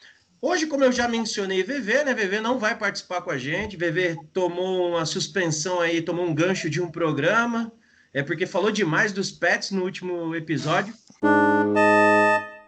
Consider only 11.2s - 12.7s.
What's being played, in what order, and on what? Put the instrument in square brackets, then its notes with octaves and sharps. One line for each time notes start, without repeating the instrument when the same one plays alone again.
[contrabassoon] G#2 [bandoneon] D4
[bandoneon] D#5 A5